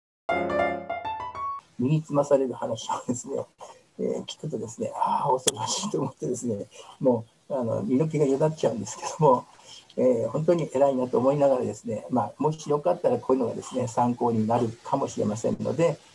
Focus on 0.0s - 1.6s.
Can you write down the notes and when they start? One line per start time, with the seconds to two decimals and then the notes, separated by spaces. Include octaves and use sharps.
0.29 F#2 F3 G#3 F5
0.50 D5
0.59 F5
0.90 F5
1.05 A5
1.20 B5
1.35 C#6